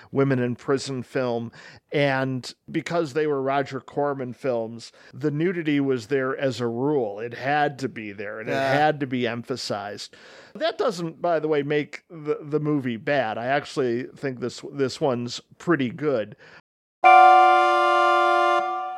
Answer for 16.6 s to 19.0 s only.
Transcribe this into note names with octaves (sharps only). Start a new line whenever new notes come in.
F4 D5 F5 F#5 D7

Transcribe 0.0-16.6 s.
women in prison film, and because they were Roger Corman films, the nudity was there as a rule. It had to be there, and it had to be emphasized. That doesn't, by the way, make the, the movie bad. I actually think this this one's pretty good,